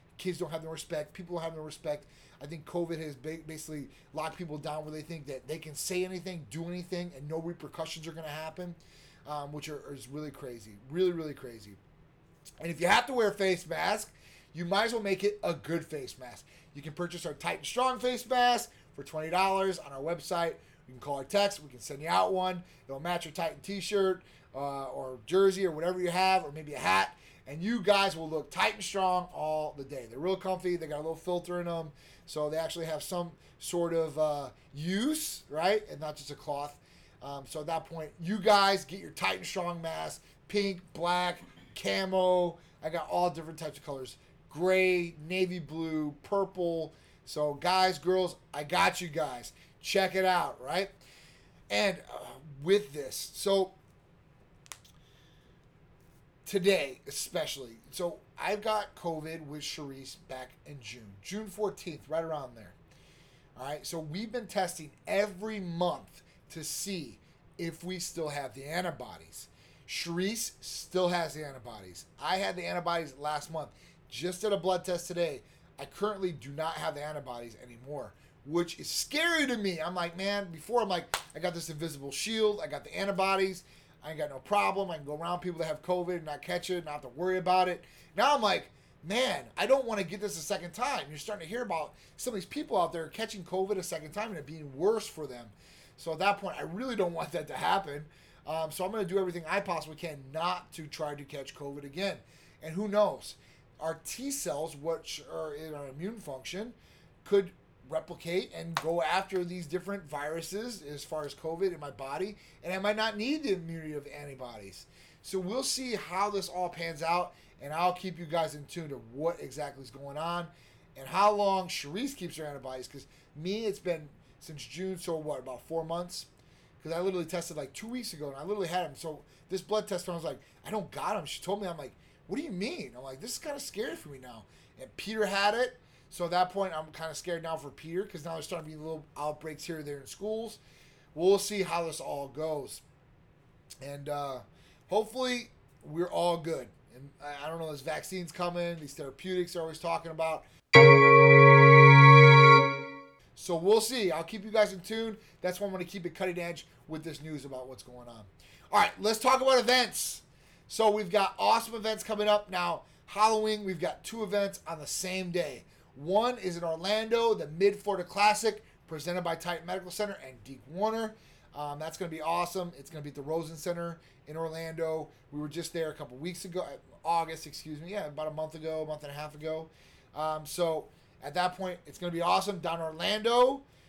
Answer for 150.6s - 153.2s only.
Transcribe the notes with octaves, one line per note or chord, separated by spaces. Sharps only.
C#3 A#4 C#5 C#6 B6 D7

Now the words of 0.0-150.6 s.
kids don't have no respect. People have no respect. I think COVID has basically locked people down where they think that they can say anything, do anything, and no repercussions are going to happen, um, which are, is really crazy. Really, really crazy. And if you have to wear a face mask, you might as well make it a good face mask. You can purchase our Titan Strong face mask for $20 on our website, You can call or text. We can send you out one. It'll match your Titan T-shirt uh, or jersey or whatever you have, or maybe a hat. And you guys will look tight and strong all the day. They're real comfy. They got a little filter in them, so they actually have some sort of uh, use, right? And not just a cloth. Um, so at that point, you guys get your Titan strong mask, pink, black, camo. I got all different types of colors: gray, navy blue, purple. So guys, girls, I got you guys. Check it out, right? And uh, with this, so today especially. So I've got COVID with Sharice back in June, June 14th, right around there. All right, so we've been testing every month to see if we still have the antibodies. Sharice still has the antibodies. I had the antibodies last month. Just did a blood test today. I currently do not have the antibodies anymore, which is scary to me. I'm like, man, before I'm like, I got this invisible shield, I got the antibodies. I ain't got no problem. I can go around people that have COVID and not catch it, not have to worry about it. Now I'm like, man, I don't want to get this a second time. You're starting to hear about some of these people out there catching COVID a second time and it being worse for them. So at that point, I really don't want that to happen. Um, so I'm going to do everything I possibly can not to try to catch COVID again. And who knows? Our T cells, which are in our immune function, could replicate and go after these different viruses as far as COVID in my body, and I might not need the immunity of antibodies. So we'll see how this all pans out, and I'll keep you guys in tune to what exactly is going on and how long Sharice keeps her antibodies. Because me, it's been since June, so what, about four months? Because I literally tested like two weeks ago, and I literally had them. So this blood test, I was like, I don't got them. She told me, I'm like, what do you mean? I'm like, this is kind of scary for me now. And Peter had it. So at that point, I'm kind of scared now for Peter because now there's starting to be little outbreaks here and there in schools. We'll see how this all goes. And uh, hopefully, we're all good. And I don't know, there's vaccines coming, these therapeutics they're always talking about.